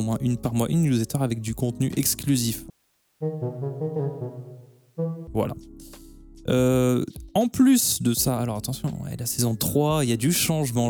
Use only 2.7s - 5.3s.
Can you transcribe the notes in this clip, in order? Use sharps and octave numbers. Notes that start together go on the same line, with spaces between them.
D#3
B2
C#3
D#3
D#3
C#3
B2
E3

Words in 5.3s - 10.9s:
Voilà. Euh, en plus de ça, alors attention, la saison 3, il y a du changement,